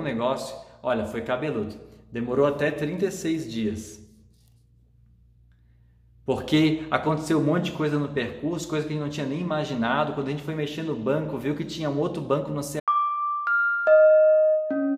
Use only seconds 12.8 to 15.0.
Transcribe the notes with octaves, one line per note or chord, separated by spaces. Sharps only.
D6
F6
D#5
C#4